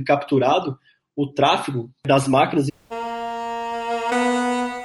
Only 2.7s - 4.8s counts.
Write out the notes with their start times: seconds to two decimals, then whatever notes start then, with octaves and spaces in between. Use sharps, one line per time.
2.91 A#3
4.12 B3